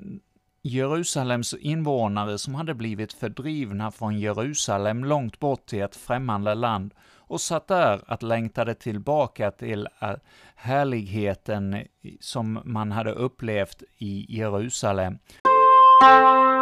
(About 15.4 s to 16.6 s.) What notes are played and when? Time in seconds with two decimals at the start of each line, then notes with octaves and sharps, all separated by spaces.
15.45 C5
16.01 C4